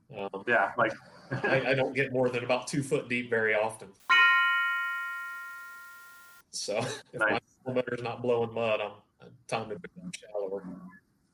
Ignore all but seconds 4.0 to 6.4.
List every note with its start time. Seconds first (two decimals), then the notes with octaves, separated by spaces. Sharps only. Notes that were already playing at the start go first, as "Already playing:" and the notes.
4.10 C6 F6 A#6 C#7 D#7 F#7